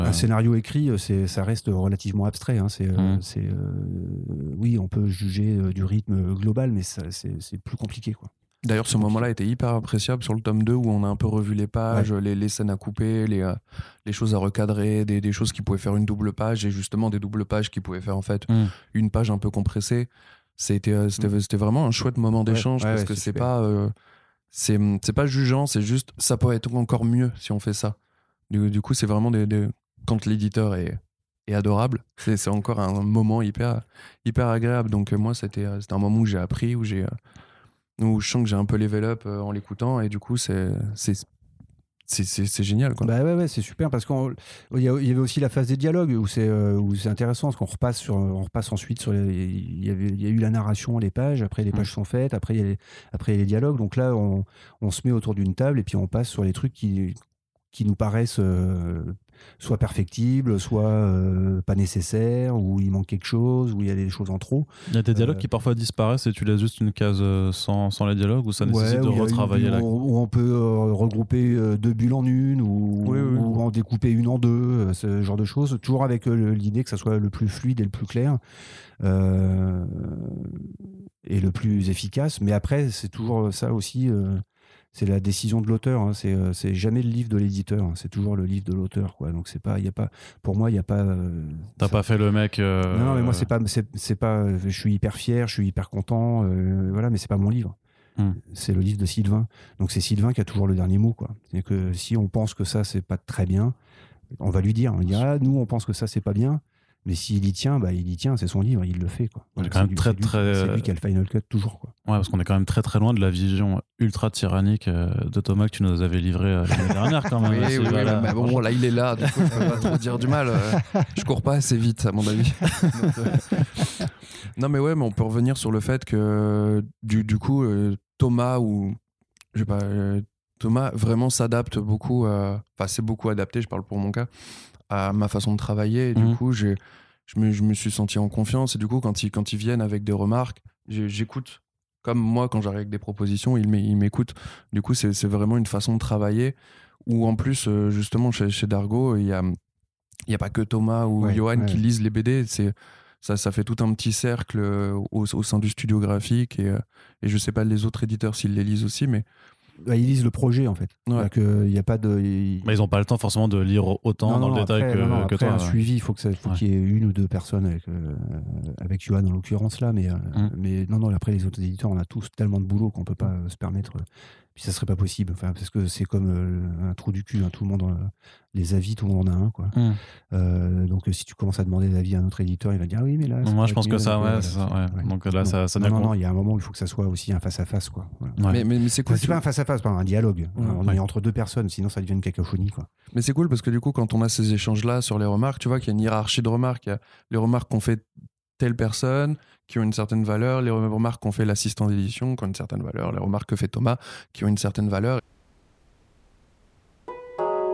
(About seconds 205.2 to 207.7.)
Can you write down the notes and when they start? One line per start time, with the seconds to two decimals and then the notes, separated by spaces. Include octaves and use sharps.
207.08 B4
207.38 F#3 G#3 G#4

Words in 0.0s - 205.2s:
Un scénario écrit, euh, c'est, ça reste relativement abstrait. Hein. C'est, euh, euh, oui, on peut juger du rythme global, mais ça, c'est, c'est plus compliqué. Quoi. D'ailleurs, ce moment-là était hyper appréciable sur le tome 2 où on a un peu revu les pages, les, les scènes à couper, les, les choses à recadrer, des, des choses qui pouvaient faire une double page et justement des doubles pages qui pouvaient faire en fait Mm. une page un peu compressée. C'était euh, c'était vraiment un chouette moment d'échange ouais, parce ouais, que c'est pas euh, c'est c'est pas jugeant, c'est juste ça pourrait être encore mieux si on fait ça. Du, du coup, c'est vraiment des, quand l'éditeur est adorable, c'est encore un moment hyper hyper agréable. Donc euh, moi, c'était euh, c'était un moment où j'ai appris, où j'ai euh, où je sens que j'ai un peu level up en l'écoutant et du coup c'est c'est c'est c'est c'est génial quoi. Bah ouais, ouais, c'est super parce qu'il y, y avait aussi la phase des dialogues où c'est euh, où c'est intéressant parce qu'on repasse sur on repasse ensuite sur les- il y avait il y a eu la narration les pages après les pages sont faites après il y a les, après il y a les dialogues donc là on, on se met autour d'une table et puis on passe sur les trucs qui qui nous paraissent euh, soit perfectibles soit euh, pas nécessaires ou il manque quelque chose ou il y a des choses en trop Il y a des dialogues Euh, qui parfois disparaissent et tu laisses juste une case euh, sans, sans les dialogues ou ça nécessite Ouais, de retravailler la. Où on peut euh, regrouper deux bulles en une ou, Oui, oui. ou en découper une en deux, ce genre de choses. Toujours avec l'idée que ça soit le plus fluide et le plus clair et le plus efficace. Mais après, c'est toujours ça aussi. C'est la décision de l'auteur. hein. C'est euh, c'est jamais le livre de l'éditeur. hein. C'est toujours le livre de l'auteur. Quoi. Donc c'est pas, il y a pas. Pour moi, il y a pas. euh, T'as pas fait le mec. euh, non, mais moi c'est pas, c'est c'est pas. Je suis hyper fier, je suis hyper content, voilà, mais c'est pas mon livre. Hmm. C'est le livre de Sylvain. Donc c'est Sylvain qui a toujours le dernier mot, quoi. C'est que si on pense que ça c'est pas très bien, on va lui dire. On ah nous on pense que ça c'est pas bien, Mais s'il y tient, bah, il y tient, c'est son livre, il le fait. Quoi. Voilà, c'est lui- très, c'est lui- très- C'est lui qui a le Final Cut toujours. Quoi. Ouais, parce qu'on est quand même très très loin de la vision ultra tyrannique euh, de Thomas que tu nous avais livré euh, l'année dernière quand même. Oui, aussi, oui, voilà. mais bon, là, il est là, du coup, je peux pas trop dire du mal. euh, Je cours pas assez vite, à mon avis. Donc, Non, mais ouais, mais on peut revenir sur le fait que, du, du coup, Thomas ou. Je sais pas. Thomas vraiment s'adapte beaucoup. Enfin, c'est beaucoup adapté, je parle pour mon cas, à ma façon de travailler. Et du Mhm. coup. Je me, je me suis senti en confiance et du coup, quand ils, quand ils viennent avec des remarques, j'écoute. Comme moi, quand j'arrive avec des propositions, ils m'é- ils m'écoutent. Du coup, c'est vraiment une façon de travailler où, en plus, euh, justement, chez, chez Dargo, il y a, il y a pas que Thomas ou Ouais, Johan ouais. qui lisent les BD. C'est ça, ça fait tout un petit cercle euh, au, au sein du studio graphique et, euh, et je sais pas les autres éditeurs s'ils les lisent aussi, mais Bah, ils lisent le projet en fait. Ouais. C'est-à-dire que Il n'y a pas de. Mais ils ont pas le temps forcément de lire autant Non, dans non, le détail que, non, que après, toi. un ouais. suivi, il faut que ça- faut Ouais. qu'il y ait une ou deux personnes avec, euh, avec Johan en l'occurrence là, mais, euh, Mm. mais non, non, après les autres éditeurs, on a tous tellement de boulot qu'on peut pas euh, se permettre. Euh, puis ça serait pas possible, enfin, parce que c'est comme euh, un trou du cul, hein, tout le monde, euh, les avis, tout le monde en a un, quoi. Mm. Euh, donc euh, si tu commences à demander l'avis à un autre éditeur, il va dire ah oui, mais là. Moi, je pense que ça, donc, ouais, voilà, c'est ça, ouais. Donc là, Non. ça, ça non, non, non, il y a un moment où il faut que ça soit aussi un face à face, quoi. Voilà. Ouais. mais, mais, mais c'est cool. Enfin, c'est pas un face à face, pas un dialogue. Ouais. on Ouais. est entre deux personnes, sinon ça devient une cacophonie, quoi. Mais c'est cool parce que du coup, quand on a ces échanges-là sur les remarques, tu vois qu'il y a une hiérarchie de remarques. Il y a les remarques qu'on fait telle personne qui ont une certaine valeur, les remarques qu'on fait l'assistant d'édition qui ont une certaine valeur, les remarques que fait Thomas qui ont une certaine valeur.